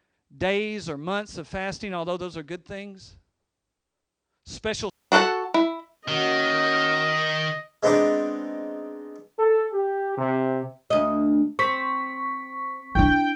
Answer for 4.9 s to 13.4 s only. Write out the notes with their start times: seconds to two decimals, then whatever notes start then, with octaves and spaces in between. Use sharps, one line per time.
5.12 D4 F#4 A4 F#5 A5
5.54 E4
6.08 D#3 A#3 C#4 F#4 D#5
7.83 G#3 B3 C4 D4 D#4 D5
9.39 A4
9.73 G4
10.16 C3
10.90 D2 D#5
11.59 C4 C#6 B6
12.95 D4 E4 G5